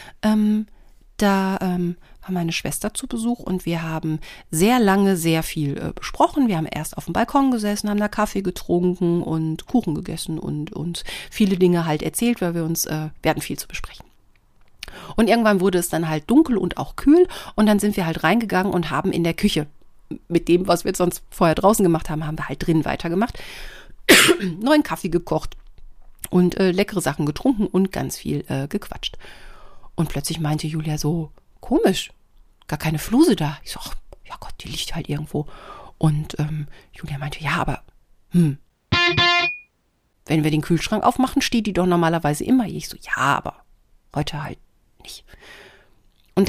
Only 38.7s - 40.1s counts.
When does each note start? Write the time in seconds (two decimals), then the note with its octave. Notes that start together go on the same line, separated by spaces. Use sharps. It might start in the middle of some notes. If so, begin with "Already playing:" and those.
38.93 F4
39.18 F4